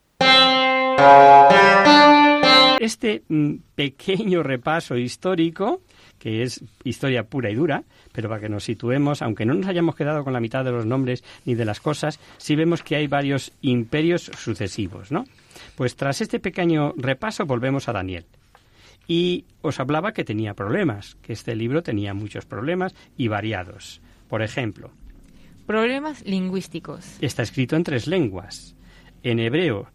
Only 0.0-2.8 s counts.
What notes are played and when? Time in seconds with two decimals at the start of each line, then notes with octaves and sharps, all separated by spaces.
0.21 C4
0.98 C#3
1.50 G3
1.85 D4
2.43 C4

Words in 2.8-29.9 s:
este mm, pequeño repaso histórico, que es historia pura y dura, pero para que nos situemos, aunque no nos hayamos quedado con la mitad de los nombres ni de las cosas, sí vemos que hay varios imperios sucesivos, ¿no? Pues tras este pequeño repaso volvemos a Daniel. Y os hablaba que tenía problemas, que este libro tenía muchos problemas y variados. Por ejemplo, Problemas lingüísticos. está escrito en tres lenguas. En hebreo